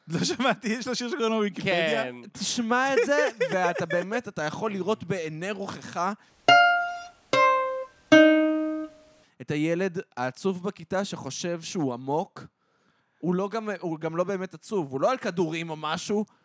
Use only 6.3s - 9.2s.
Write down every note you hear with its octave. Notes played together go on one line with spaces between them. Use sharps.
F5
C5
D#4